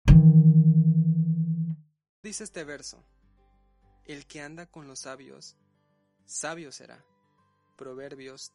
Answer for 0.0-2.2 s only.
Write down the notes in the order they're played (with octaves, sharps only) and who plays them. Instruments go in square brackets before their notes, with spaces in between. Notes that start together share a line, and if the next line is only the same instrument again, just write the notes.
[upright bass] D#3 E3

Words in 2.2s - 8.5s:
dice este verso, el que anda con los sabios, sabio será. Proverbios